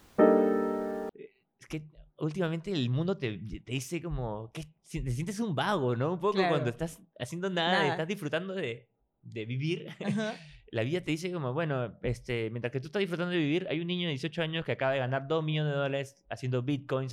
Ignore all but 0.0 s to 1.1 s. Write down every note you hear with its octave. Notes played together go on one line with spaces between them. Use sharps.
G3 A#3 D4 D#4 A4 D#5